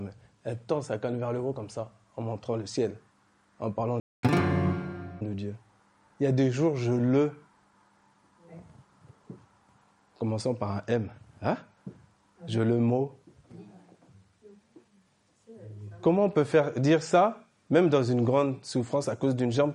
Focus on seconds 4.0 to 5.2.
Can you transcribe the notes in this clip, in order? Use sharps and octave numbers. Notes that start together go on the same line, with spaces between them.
F#2 B2 D3 F3